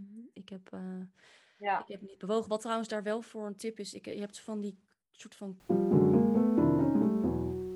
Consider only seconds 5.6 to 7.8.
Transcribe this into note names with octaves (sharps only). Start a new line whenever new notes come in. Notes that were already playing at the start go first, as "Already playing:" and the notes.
F3 G3
F#2 D3 F#3 G#3
G#3 A#3
A3 B3
F2 C3 D#3 D4 E4
C#4 D#4
G#3
G3 A3
E2 B2 F#3